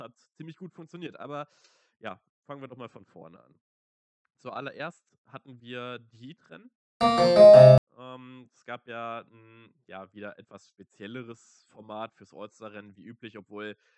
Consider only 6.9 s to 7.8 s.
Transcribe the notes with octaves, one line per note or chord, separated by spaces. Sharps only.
A#3
F3
G#3
C3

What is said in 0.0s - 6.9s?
hat ziemlich gut funktioniert. Aber ja, fangen wir doch mal von vorne an. Zuallererst hatten wir die Heat-Rennen.